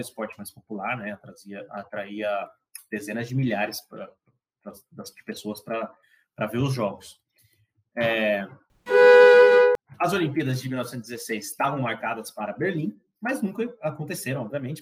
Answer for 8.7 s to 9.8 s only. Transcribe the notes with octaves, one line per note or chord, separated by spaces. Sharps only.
G#4 B4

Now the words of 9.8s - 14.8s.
as Olimpíadas de 1916 estavam marcadas para Berlim, mas nunca aconteceram, obviamente,